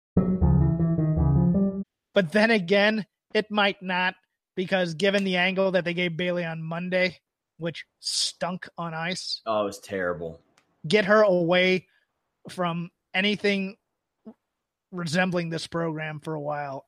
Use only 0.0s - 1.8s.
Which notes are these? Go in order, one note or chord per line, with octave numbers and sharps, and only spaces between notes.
F#3
D2 C#3 F3
E3
E3
D#3
D2 C#3 E3
F3
G3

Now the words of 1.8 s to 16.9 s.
But then again, it might not because given the angle that they gave Bayley on Monday, which stunk on ice. Oh, it was terrible. Get her away from anything resembling this program for a while.